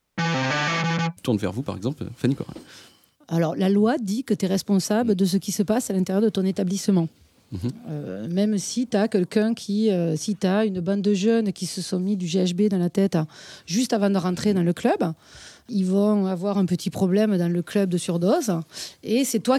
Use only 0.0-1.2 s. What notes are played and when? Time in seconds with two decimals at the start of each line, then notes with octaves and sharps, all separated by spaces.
0.18 E3
0.34 C3
0.51 D3
0.67 E3
0.84 E3
0.99 E3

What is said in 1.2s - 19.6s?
tourne vers vous, par exemple, Fanny Cora Alors, la loi dit que tu es responsable de ce qui se passe à l'intérieur de ton établissement. Mhm. Euh, même si tu as quelqu'un qui, euh, si une bande de jeunes qui se sont mis du GHB dans la tête hein, juste avant de rentrer dans le club, ils vont avoir un petit problème dans le club de surdose et c'est toi